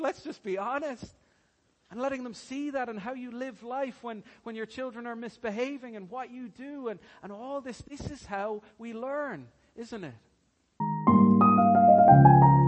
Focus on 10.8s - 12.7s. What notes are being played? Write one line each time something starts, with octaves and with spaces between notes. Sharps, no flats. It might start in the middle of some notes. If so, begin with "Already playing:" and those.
Already playing: D#3 G#3 A#5
G#2 G3 A#3 C6
D#6
F5
F5
D#5
F5
C#2 C#3 F3 G5
G#5
A#5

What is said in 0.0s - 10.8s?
Let's just be honest. And letting them see that and how you live life when, when your children are misbehaving and what you do and, and all this. This is how we learn, isn't it?